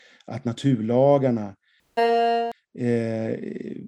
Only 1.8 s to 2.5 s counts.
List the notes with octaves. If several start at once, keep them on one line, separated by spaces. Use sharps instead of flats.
A#3